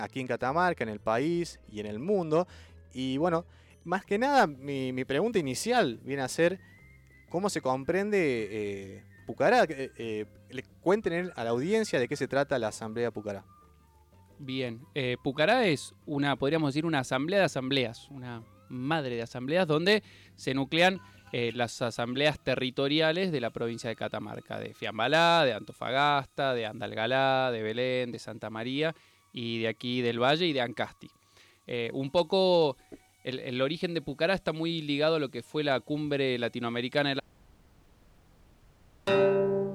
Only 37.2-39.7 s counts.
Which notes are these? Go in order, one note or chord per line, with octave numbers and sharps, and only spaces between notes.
A#2 C#3 G3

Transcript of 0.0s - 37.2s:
aquí en Catamarca, en el país y en el mundo. Y bueno, más que nada, mi, mi pregunta inicial viene a ser cómo se comprende eh, Pucará. Eh, eh, cuenten a la audiencia de qué se trata la Asamblea Pucará. Bien, Pucará es una, podríamos decir, una asamblea de asambleas, una madre de asambleas donde se nuclean las asambleas territoriales de la provincia de Catamarca, de Fiambalá, de Antofagasta, de Andalgalá, de Belén, de Santa María y de aquí del Valle y de Ancasti. un poco el, origen de Pucará está muy ligado a lo que fue la cumbre latinoamericana del